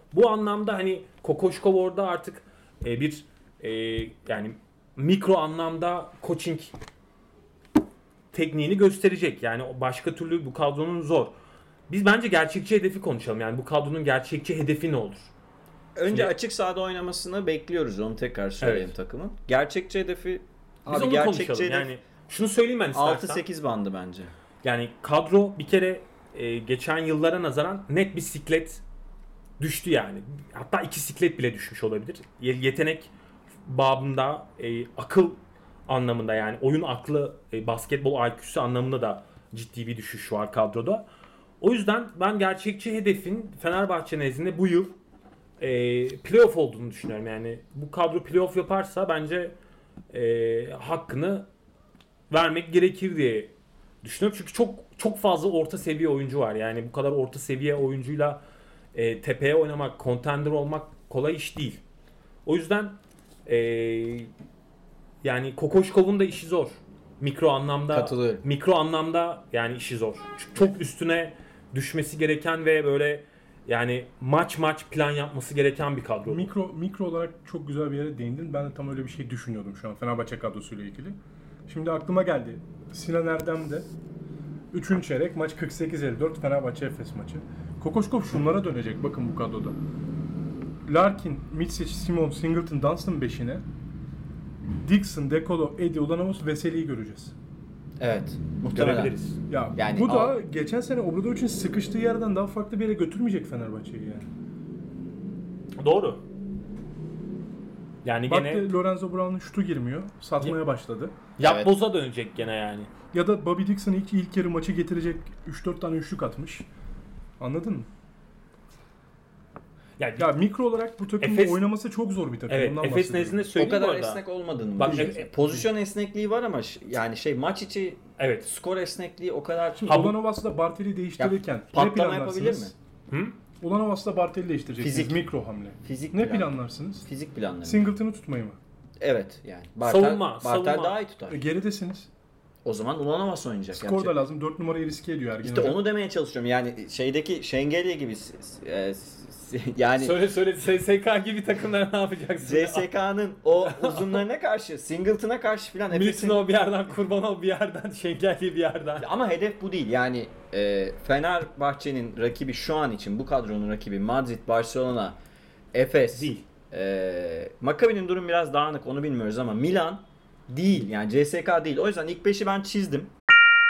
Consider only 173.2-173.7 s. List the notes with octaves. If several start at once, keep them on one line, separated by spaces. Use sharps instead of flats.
F6 A#6 D7 F7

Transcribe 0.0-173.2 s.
Bu anlamda hani Kokoşkov orada artık e, bir e, yani mikro anlamda coaching tekniğini gösterecek. Yani başka türlü bu kadronun zor. Biz bence gerçekçi hedefi konuşalım. Yani bu kadronun gerçekçi hedefi ne olur? Önce Şimdi- açık sahada oynamasını bekliyoruz. Onu tekrar söyleyeyim Evet. takımın. Gerçekçi hedefi Biz abi onu gerçekçi konuşalım. hedef Yani şunu söyleyeyim ben istersen. 6-8 bandı bence. Yani kadro bir kere e, geçen yıllara nazaran net bir siklet düştü yani. Hatta iki siklet bile düşmüş olabilir. Ye- Yetenek babında e, akıl anlamında yani oyun aklı e, basketbol IQ'su anlamında da ciddi bir düşüş var kadroda. O yüzden ben gerçekçi hedefin Fenerbahçe nezdinde bu yıl e, playoff olduğunu düşünüyorum. Yani bu kadro playoff yaparsa bence e, hakkını vermek gerekir diye düşünüyorum. Çünkü çok çok fazla orta seviye oyuncu var. Yani bu kadar orta seviye oyuncuyla e, tepeye oynamak, contender olmak kolay iş değil. O yüzden e, yani Kokoşkov'un da işi zor. Mikro anlamda mikro anlamda yani işi zor. Çünkü çok üstüne düşmesi gereken ve böyle yani maç maç plan yapması gereken bir kadro. Mikro mikro olarak çok güzel bir yere değindin. Ben de tam öyle bir şey düşünüyordum şu an Fenerbahçe kadrosuyla ilgili. Şimdi aklıma geldi. Sinan Erdem'de 3. çeyrek maç 48-54 Fenerbahçe Efes maçı. Kokoşkov şunlara dönecek bakın bu kadroda. Larkin, Mitsic, Simon, Singleton, Dunstan 5'ine Dixon, Dekolo, Eddie, Ulanovas, Veseli'yi göreceğiz. Evet. Muhtemelen. Görebiliriz. Ya Yani bu da al- geçen sene Obradovic'in sıkıştığı yerden daha farklı bir yere götürmeyecek Fenerbahçe'yi yani. Doğru. Yani Bak gene Lorenzo Brown'un şutu girmiyor. Satmaya başladı. yapboza dönecek gene yani. Ya da Bobby Dixon ilk, ilk yarı maçı getirecek 3-4 tane üçlük atmış. Anladın mı? Yani Ya mikro olarak bu takımın Efes- oynaması çok zor bir takım. evet Ondan Efes bahsediyorum. nezdinde O söyleyeyim bu kadar arada. esnek olmadığını Bak, düşünüyorum. e- Pozisyon esnekliği var ama yani şey maç içi Evet. skor esnekliği o kadar Ulanovas'la Bartel'i değiştirirken ne patlama yapabilir mi? Hı? Ulanovas'la Bartel'i değiştireceksiniz. Fizik. Mikro hamle. Fizik Ne plan. planlarsınız? Fizik planlama. Singleton'ı tutmayı mı? Evet yani. Bartel, Savunma, Bartel savunma. daha iyi tutar. E, geridesiniz. O zaman Ulanovas oynayacak. Skor yapacak- da lazım. 4 numarayı riske ediyor Ergin İşte onu demeye çalışıyorum. Yani şeydeki Şengelye gibi e, yani Söyle söyle SSK gibi takımlar ne yapacaksın? CSK'nın o uzunlarına karşı, Singleton'a karşı filan Miltinov bir yerden, Kurbanov bir yerden, Şengelli bir yerden. Ama hedef bu değil. Yani e, Fenerbahçe'nin rakibi şu an için bu kadronun rakibi Madrid, Barcelona, Efes. Değil. E, Maccabi'nin durum biraz dağınık onu bilmiyoruz ama Milan değil. Yani CSK değil. O yüzden ilk 5'i ben çizdim.